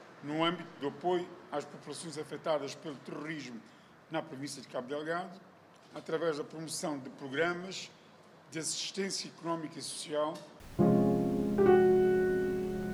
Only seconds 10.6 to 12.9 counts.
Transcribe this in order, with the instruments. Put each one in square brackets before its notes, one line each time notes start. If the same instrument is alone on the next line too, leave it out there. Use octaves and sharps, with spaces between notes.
[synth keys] C3 F3 G#3 C#4 [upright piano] F4
[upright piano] G4
F#4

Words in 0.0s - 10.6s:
no âmbito do apoio às populações afetadas pelo terrorismo na província de Cabo Delgado, através da promoção de programas de assistência económica e social,